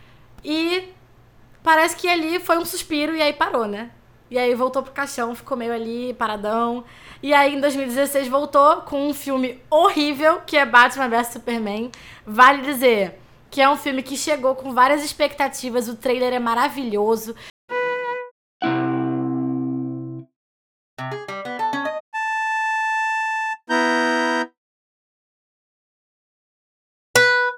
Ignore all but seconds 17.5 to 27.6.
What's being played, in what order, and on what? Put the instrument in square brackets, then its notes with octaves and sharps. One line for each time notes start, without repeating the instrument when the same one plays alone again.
[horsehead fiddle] B4
[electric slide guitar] C3 C4 E4 F#5
[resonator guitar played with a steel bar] C3
G#4
G3
B3
A4
C#4
D#5
[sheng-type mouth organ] A5
B3 E4 A#5 G6
[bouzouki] B4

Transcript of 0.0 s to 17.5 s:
e parece que ali foi um suspiro e aí parou, né? E aí voltou pro caixão, ficou meio ali, paradão. E aí em 2016 voltou com um filme horrível, que é Batman vs Superman. Vale dizer que é um filme que chegou com várias expectativas, o trailer é maravilhoso.